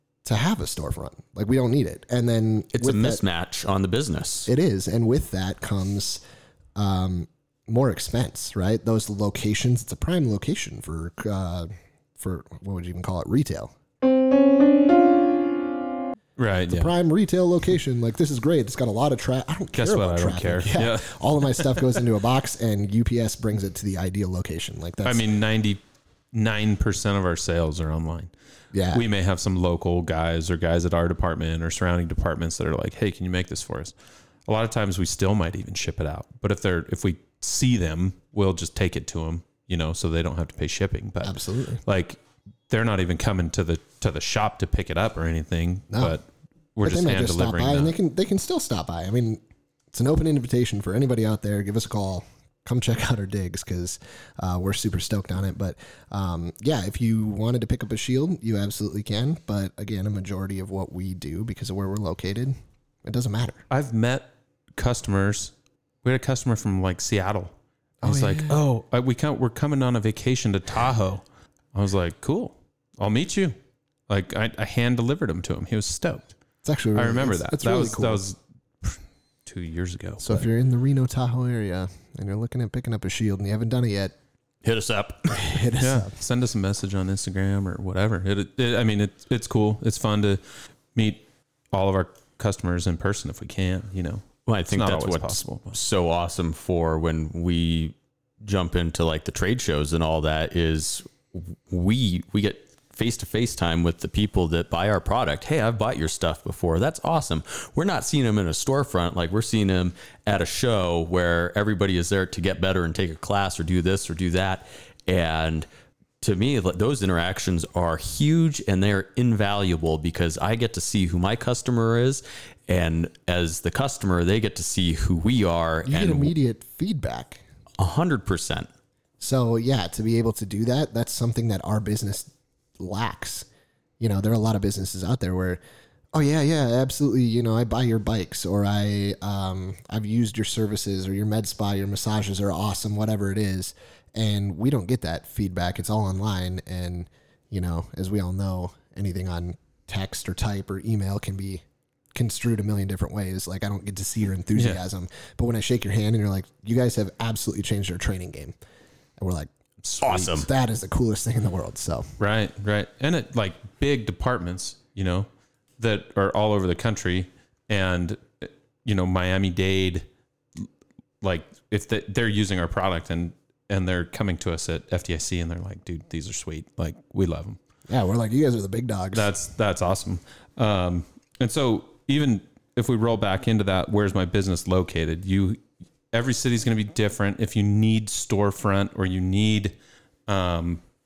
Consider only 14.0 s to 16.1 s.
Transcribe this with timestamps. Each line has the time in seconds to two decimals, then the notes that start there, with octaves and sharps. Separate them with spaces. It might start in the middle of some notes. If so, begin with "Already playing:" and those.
14.02 C4
14.31 C#4
14.60 D4
14.89 F4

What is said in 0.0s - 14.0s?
to have a storefront. Like we don't need it. And then it's a with that- mismatch on the business. it is, and with that comes um, more expense, right? Those locations. It's a prime location for uh, for what would you even call it? Retail.